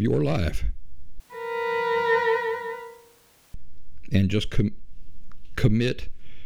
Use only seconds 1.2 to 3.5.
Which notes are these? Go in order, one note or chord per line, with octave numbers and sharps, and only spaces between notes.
A#4 B4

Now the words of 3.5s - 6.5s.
and just com- commit